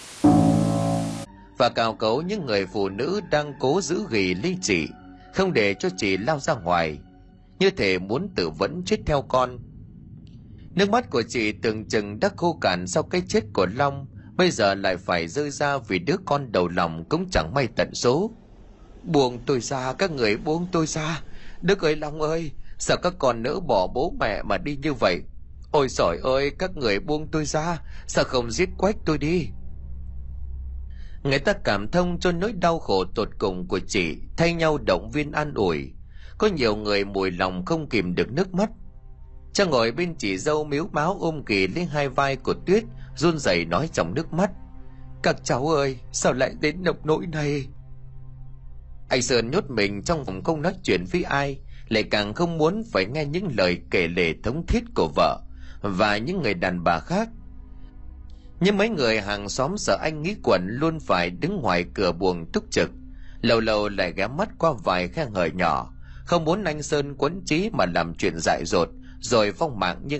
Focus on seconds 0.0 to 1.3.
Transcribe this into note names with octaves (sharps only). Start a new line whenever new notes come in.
A1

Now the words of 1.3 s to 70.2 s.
và cào cấu những người phụ nữ đang cố giữ gìn ly chị không để cho chị lao ra ngoài, như thể muốn tự vẫn chết theo con. Nước mắt của chị từng chừng đã khô cạn sau cái chết của long, bây giờ lại phải rơi ra vì đứa con đầu lòng cũng chẳng may tận số. Buông tôi ra, các người buông tôi ra. Đức ơi, long ơi sao các con nỡ bỏ bố mẹ mà đi như vậy? Ôi sỏi ơi, các người buông tôi ra, sao không giết quách tôi đi? Người ta cảm thông cho nỗi đau khổ tột cùng của chị, thay nhau động viên an ủi. Có nhiều người mùi lòng không kìm được nước mắt. Cha ngồi bên chị dâu miếu máu ôm kỳ lên hai vai của tuyết, run rẩy nói trong nước mắt. Các cháu ơi, sao lại đến nộc nỗi này? Anh sơn nhốt mình trong phòng không nói chuyện với ai lại càng không muốn phải nghe những lời kể lể thống thiết của vợ và những người đàn bà khác. Nhưng mấy người hàng xóm sợ anh nghĩ quẩn luôn phải đứng ngoài cửa buồng túc trực, lâu lâu lại ghé mắt qua vài khe hở nhỏ. Không muốn anh sơn quấn trí mà làm chuyện dại dột, rồi phong mạng như